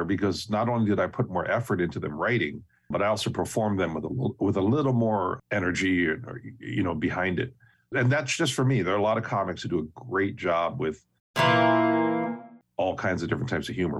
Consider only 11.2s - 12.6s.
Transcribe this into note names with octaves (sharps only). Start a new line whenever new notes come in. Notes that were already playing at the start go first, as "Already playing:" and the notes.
A#2 E3 A#3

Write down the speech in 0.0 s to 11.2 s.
because not only did I put more effort into them writing, but I also performed them with a, with a little more energy, or, you know, behind it and that's just for me. There are a lot of comics who do a great job with